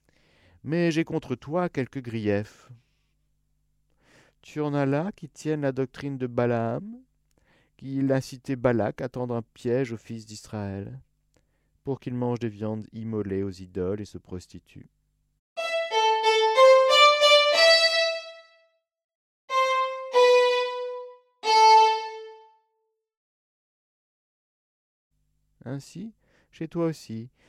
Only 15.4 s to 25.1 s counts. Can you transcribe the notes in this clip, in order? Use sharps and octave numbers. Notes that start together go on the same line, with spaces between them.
E5
A4
A4
C5
D5
D5
E5
C5
B4
A4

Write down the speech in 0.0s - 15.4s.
mais j'ai contre toi quelques griefs. Tu en as là qui tiennent la doctrine de Balaam, qui incitait Balak à tendre un piège aux fils d'Israël, pour qu'ils mangent des viandes immolées aux idoles et se prostituent.